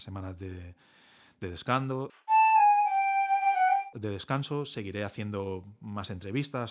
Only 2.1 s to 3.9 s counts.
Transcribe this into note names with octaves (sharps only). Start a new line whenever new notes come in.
A5
G#5
G5
G5
F#5
G5